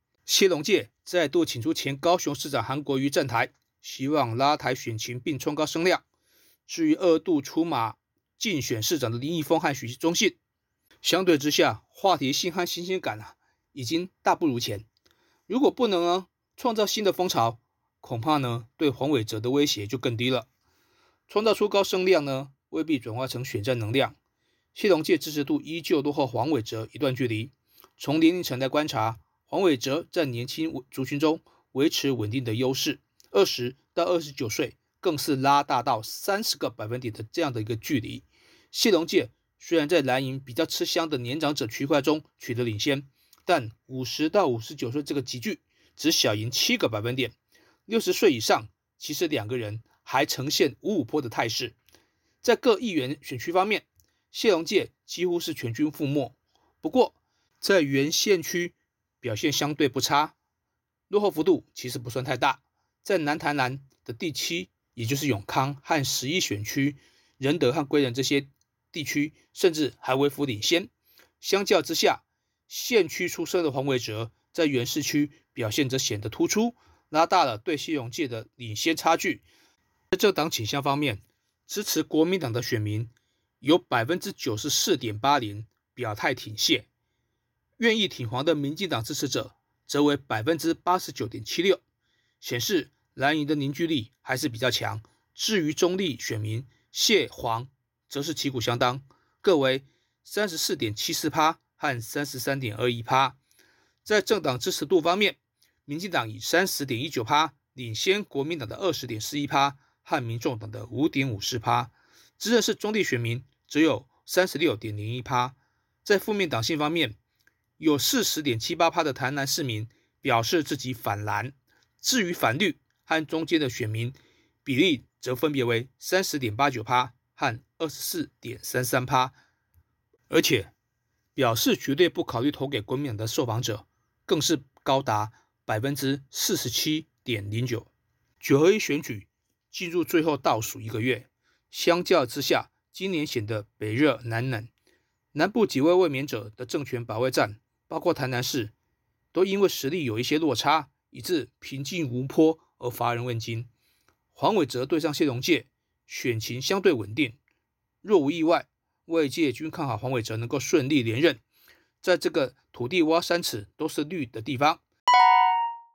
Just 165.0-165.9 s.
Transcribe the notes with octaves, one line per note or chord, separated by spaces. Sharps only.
B5
F#5
A#5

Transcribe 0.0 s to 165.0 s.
谢龙介再度请出前高雄市长韩国瑜站台，希望拉抬选情并冲高声量。至于二度出马竞选市长的林毅峰和许忠信。相对之下，话题性和新鲜感啊，已经大不如前。如果不能呢，创造新的风潮，恐怕呢，对黄伟哲的威胁就更低了。创造出高声量呢，未必转化成选战能量。谢龙介支持度依旧落后黄伟哲一段距离。从年龄层来观察，黄伟哲在年轻族群中维持稳定的优势，二十到二十九岁更是拉大到三十个百分点的这样的一个距离。谢龙介。虽然在蓝营比较吃香的年长者区块中取得领先，但五十到五十九岁这个集距只小赢七个百分点。六十岁以上，其实两个人还呈现五五坡的态势。在各议员选区方面，谢龙介几乎是全军覆没。不过在原县区表现相对不差，落后幅度其实不算太大。在南台南的第七，也就是永康和十一选区，仁德和归仁这些。地区甚至还微幅领先，相较之下，县区出身的黄伟哲在原市区表现则显得突出，拉大了对谢永界的领先差距。在政党倾向方面，支持国民党的选民有百分之九十四点八零表态挺谢，愿意挺黄的民进党支持者则为百分之八十九点七六，显示蓝营的凝聚力还是比较强。至于中立选民，谢黄。则是旗鼓相当，各为三十四点七四趴和三十三点二一趴。在政党支持度方面，民进党以三十点一九趴领先国民党的二十点四一趴和民众党的五点五四趴。执政是中立选民只有三十六点零一趴。在负面党性方面，有四十点七八趴的台南市民表示自己反蓝，至于反绿和中间的选民比例则分别为三十点八九趴。和二十四点三三趴，而且表示绝对不考虑投给国民党的受访者，更是高达百分之四十七点零九。九合一选举进入最后倒数一个月，相较之下，今年显得北热南冷。南部几位卫冕者的政权保卫战，包括台南市，都因为实力有一些落差，以致平静无波而乏人问津。黄伟哲对上谢龙介。选情相对稳定，若无意外，外界均看好黄伟哲能够顺利连任。在这个土地挖三尺都是绿的地方，